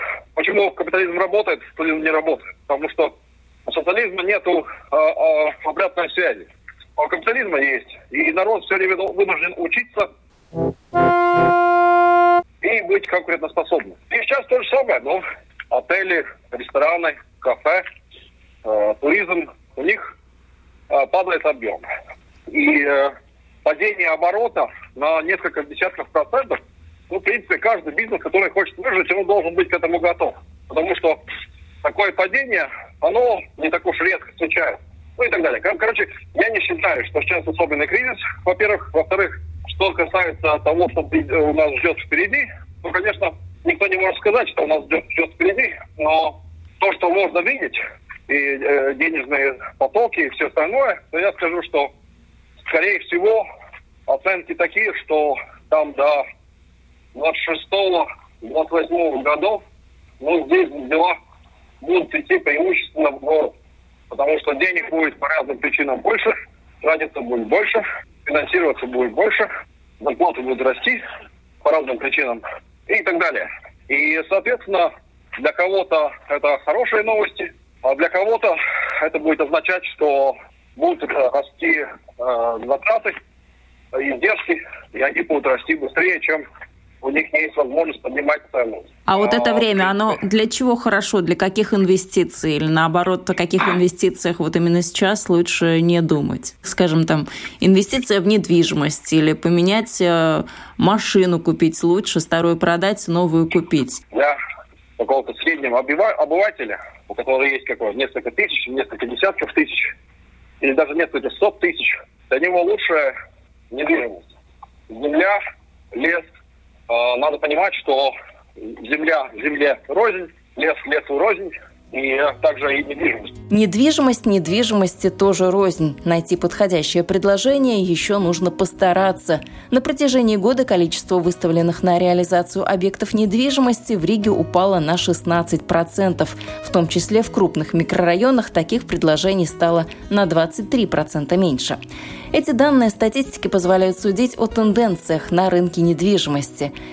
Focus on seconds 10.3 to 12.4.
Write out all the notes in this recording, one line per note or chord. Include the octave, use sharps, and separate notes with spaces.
F2 C3 E3
F2 C3 E3 F4 F5
C3 E3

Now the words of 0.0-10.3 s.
Почему капитализм работает, социализм не работает? Потому что у социализма нет э, э, обратной связи. А у капитализма есть. И народ все время вынужден учиться